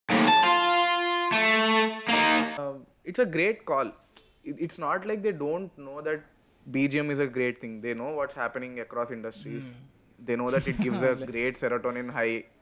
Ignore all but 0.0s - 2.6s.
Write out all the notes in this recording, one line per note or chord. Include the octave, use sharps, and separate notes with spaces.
D#2 A2
A5
F4
A3
A#3 D#4